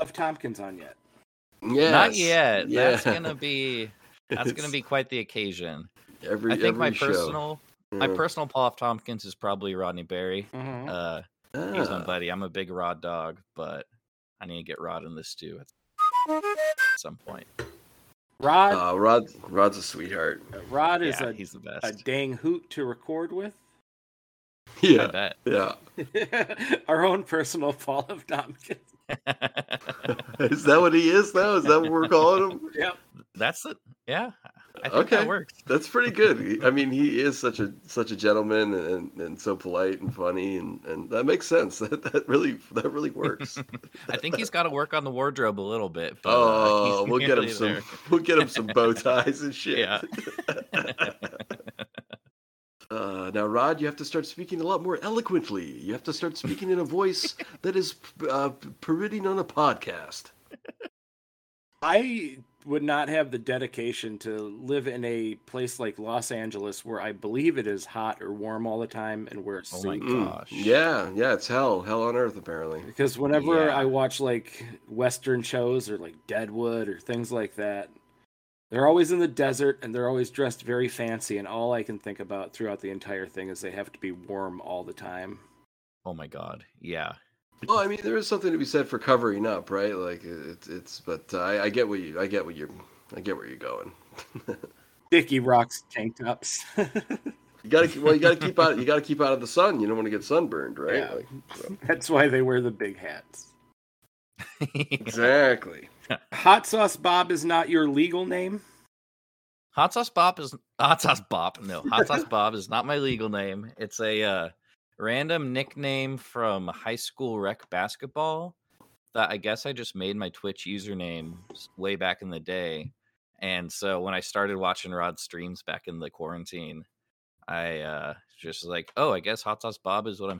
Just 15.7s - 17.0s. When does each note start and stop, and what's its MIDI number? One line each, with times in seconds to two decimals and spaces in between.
15.99 16.08 87
16.13 16.26 83
16.27 16.41 63
16.42 16.56 68
16.56 16.71 75
16.79 16.93 91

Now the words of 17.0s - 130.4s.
some point. Rod, Uh, Rod Rod's a sweetheart. Rod is yeah, a, he's the best. a dang hoot to record with. I Yeah. bet. Yeah. Our own personal Paul of Tompkins. is that what he is now? Is that what we're calling him? Yep. That's it. Yeah. I think Okay. that works. That's pretty good. I mean, he is such a such a gentleman and, and so polite and funny, and, and that makes sense. That that really that really works. I think he's got to work on the wardrobe a little bit. But, uh, oh, he's we'll get him nearly some. there. We'll get him some bow ties and shit. Yeah. Uh, now, Rod, you have to start speaking a lot more eloquently. You have to start speaking in a voice that is uh, permitting on a podcast. I would not have the dedication to live in a place like Los Angeles where I believe it is hot or warm all the time and where a Oh my Mm, Gosh. Yeah, yeah, it's hell, hell on earth, apparently. Because whenever Yeah. I watch like Western shows or like Deadwood or things like that, they're always in the desert and they're always dressed very fancy. And all I can think about throughout the entire thing is they have to be warm all the time. Oh my god. Yeah. Well, I mean, there is something to be said for covering up, right? Like it's, it's but uh, I, I get what you, I get what you're, I get where you're going. Dickie rocks tank tops. You gotta, well, you gotta keep out, you gotta keep out of the sun. You don't want to get sunburned, right? Yeah. Like, so- That's why they wear the big hats. Exactly. Hot Sauce Bob is not your legal name. Hot sauce Bob is hot sauce Bob. No, hot sauce Bob is not my legal name. It's a uh, random nickname from high school rec basketball that I guess I just made my Twitch username way back in the day. And so when I started watching Rod streams back in the quarantine, I uh, just was like, oh, I guess hot sauce Bob is what I'm